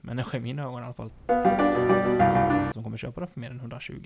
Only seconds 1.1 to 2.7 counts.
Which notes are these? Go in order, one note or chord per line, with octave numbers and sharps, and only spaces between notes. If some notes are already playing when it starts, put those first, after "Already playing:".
B3 F5
G3 F5
D4 D5
B2
G3 D5
B2
C2 F5
C2 F5
D4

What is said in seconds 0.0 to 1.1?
människa i mina ögon i alla fall,